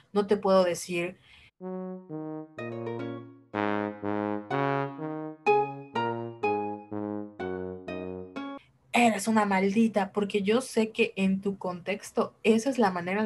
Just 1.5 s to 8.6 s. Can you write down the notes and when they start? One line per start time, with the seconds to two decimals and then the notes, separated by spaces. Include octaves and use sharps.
1.62 F#3
2.09 D#3
2.58 A#2 D#5
2.72 C#5
2.86 A#4
2.99 C#4 C#5
3.53 G#2 C#4 C#5
4.03 G#2
4.50 C#3 F#4 F#5
4.99 D#3
5.46 C#3 G#4 G#5
5.95 A#2 A#4 A#5
6.43 G#2 G#4 G#5
6.92 G#2
7.40 F#2 F#4 F#5
7.88 F#2 D#4 D#5
8.36 C#4 C#5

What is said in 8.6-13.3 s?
eres una maldita, porque yo sé que en tu contexto esa es la manera en